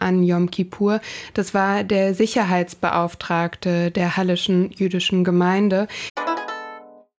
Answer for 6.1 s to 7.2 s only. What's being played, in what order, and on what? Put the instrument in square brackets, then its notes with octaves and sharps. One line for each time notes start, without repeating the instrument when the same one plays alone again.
[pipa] D3 G#3 B3 D4
E4
G#4
A4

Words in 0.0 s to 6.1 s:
an Yom Kippur. Das war der Sicherheitsbeauftragte der Hallischen jüdischen Gemeinde.